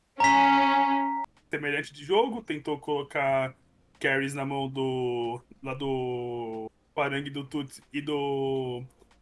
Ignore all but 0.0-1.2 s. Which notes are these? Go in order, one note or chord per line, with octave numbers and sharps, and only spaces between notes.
C#4 A#5 B6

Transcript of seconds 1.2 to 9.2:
semelhante de jogo, tentou colocar carries na mão do lá do Parangue do Tuts e do